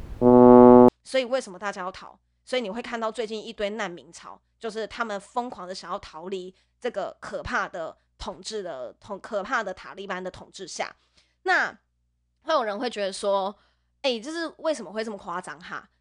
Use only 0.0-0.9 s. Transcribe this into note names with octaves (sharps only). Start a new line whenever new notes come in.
B2